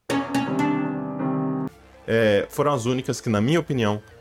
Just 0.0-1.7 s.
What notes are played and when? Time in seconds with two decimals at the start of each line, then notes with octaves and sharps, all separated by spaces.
0.09 E2 C#4
0.35 C#4
0.46 C3 D#3 G3 C4
0.59 D4
0.83 E2
1.19 C3 D#3 G3 C4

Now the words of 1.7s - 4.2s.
é, foram as únicas que, na minha opinião,